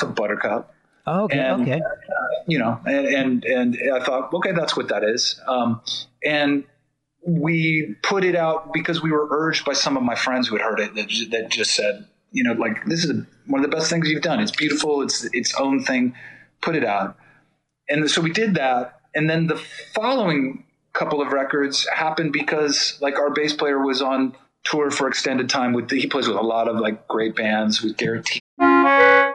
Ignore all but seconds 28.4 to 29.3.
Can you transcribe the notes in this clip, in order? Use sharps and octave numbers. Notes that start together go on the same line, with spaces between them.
C#4 F4
C#4
B4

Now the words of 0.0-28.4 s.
a buttercup Okay. And- okay. you know, and, and, and I thought, okay, that's what that is. Um, and we put it out because we were urged by some of my friends who had heard it that, that just said, you know, like this is one of the best things you've done. It's beautiful. It's its own thing. Put it out. And so we did that. And then the following couple of records happened because like our bass player was on tour for extended time with. The, he plays with a lot of like great bands with Garrett T.